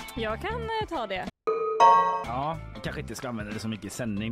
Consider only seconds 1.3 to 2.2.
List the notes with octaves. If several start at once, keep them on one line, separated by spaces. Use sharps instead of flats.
A4
C#5 F5 A#5 C#6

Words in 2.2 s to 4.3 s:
Ja, kanske inte ska använda det så mycket i sändning.